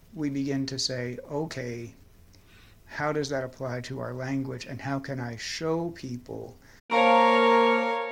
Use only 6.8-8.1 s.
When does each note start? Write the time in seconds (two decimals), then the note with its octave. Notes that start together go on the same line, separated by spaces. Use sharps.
6.91 A#3 A#4 C5 C#5 F5 A5 C#6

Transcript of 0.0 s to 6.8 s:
we begin to say okay how does that apply to our language? And how can I show people